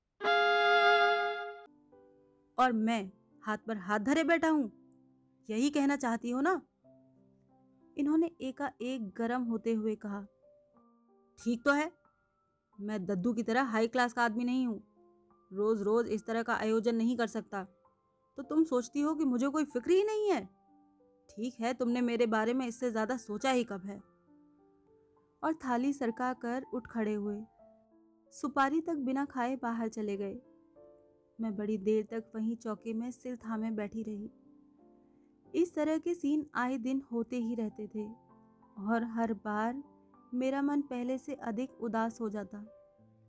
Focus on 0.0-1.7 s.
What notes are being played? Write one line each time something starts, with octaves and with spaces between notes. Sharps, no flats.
G#4 F5